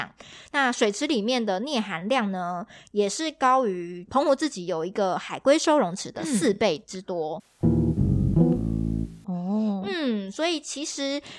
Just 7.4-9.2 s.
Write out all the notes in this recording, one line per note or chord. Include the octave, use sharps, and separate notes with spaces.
D#2 A#2 E3
F#1 C2 G#2
E3 F3 B3
A1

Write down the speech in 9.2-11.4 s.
哦，嗯，所以其实